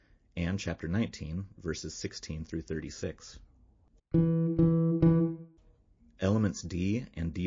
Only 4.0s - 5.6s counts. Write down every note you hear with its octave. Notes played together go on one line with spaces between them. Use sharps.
E3
E3
E3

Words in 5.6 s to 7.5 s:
Elements D and D.